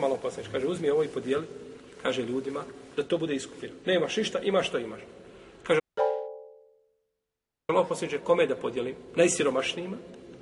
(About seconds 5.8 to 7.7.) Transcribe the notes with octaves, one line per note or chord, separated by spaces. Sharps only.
A4 C5 D5 G5 G#5 B5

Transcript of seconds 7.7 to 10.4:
Allah poslaniče, kome da podijelim? Najsiromašnijima?